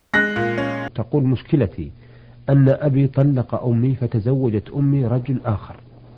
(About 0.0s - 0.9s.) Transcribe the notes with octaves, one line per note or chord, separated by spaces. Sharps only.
G#3 F#6 A#6
A#2
C#4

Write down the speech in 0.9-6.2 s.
تقول مشكلتي أن أبي طلق أمي فتزوجت أمي رجل آخر